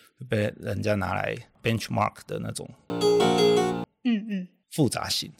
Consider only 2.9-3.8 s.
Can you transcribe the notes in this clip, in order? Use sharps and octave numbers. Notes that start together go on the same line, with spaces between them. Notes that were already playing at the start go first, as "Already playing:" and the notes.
Already playing: A#1 A#2
G#4
A#1 A#2 F#4
G#4
F#4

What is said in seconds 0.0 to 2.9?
被人家拿来 benchmark 的那种，